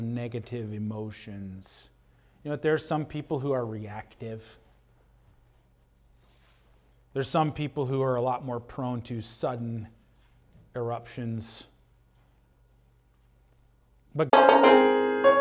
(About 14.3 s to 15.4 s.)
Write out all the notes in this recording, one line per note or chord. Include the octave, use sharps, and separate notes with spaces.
C#4 C5
C#4 A#4
C4 G#4
C#5